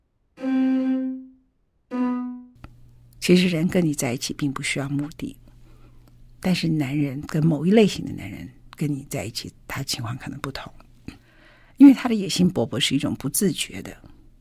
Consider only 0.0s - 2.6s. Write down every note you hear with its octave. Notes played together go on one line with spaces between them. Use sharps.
C4
B3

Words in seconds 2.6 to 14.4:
其实人跟你在一起并不需要目的，但是男人跟某一类型的男人跟你在一起，他情况可能不同。”因为他的野心勃勃是一种不自觉的，